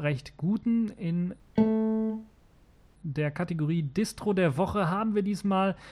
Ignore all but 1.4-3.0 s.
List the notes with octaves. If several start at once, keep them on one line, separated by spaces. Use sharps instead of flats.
A3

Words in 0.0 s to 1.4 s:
recht Guten. In